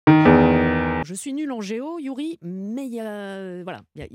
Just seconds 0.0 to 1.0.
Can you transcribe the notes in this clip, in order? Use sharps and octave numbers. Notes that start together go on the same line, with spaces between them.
D#3
E2